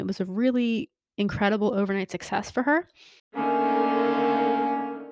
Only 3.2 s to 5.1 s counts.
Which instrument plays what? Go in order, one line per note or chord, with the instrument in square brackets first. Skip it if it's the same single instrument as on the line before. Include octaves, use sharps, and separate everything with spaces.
[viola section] D3 D#3 A3 [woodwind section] A#3 C#4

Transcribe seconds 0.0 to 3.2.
It was a really incredible overnight success for her.